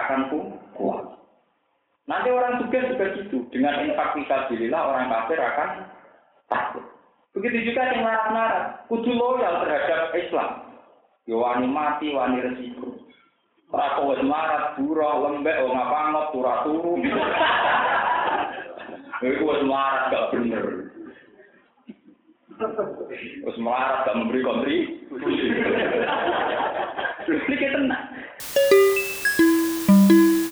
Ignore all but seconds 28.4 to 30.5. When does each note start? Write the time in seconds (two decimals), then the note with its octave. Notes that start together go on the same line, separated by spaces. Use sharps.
28.56 C#5
28.71 G4
28.96 E7
29.25 G#6
29.39 E4
29.89 G3
30.10 E4